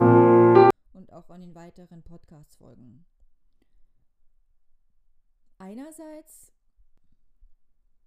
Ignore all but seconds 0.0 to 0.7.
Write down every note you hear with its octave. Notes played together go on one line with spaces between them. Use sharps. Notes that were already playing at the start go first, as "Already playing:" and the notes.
Already playing: A#2 F3 C4
G4